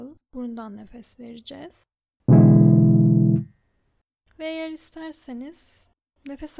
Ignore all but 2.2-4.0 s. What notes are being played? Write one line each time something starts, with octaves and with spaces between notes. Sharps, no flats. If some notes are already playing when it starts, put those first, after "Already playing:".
B2 D3 E3 G#3 E4